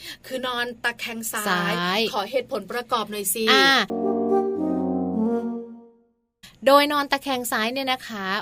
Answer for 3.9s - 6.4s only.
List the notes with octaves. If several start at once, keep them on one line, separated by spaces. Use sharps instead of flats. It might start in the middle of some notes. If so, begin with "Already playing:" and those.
Already playing: F#2 F#3 A#3 D4 F#4
G4
G4
F#2 F#3 C4 D#4
A3
A#3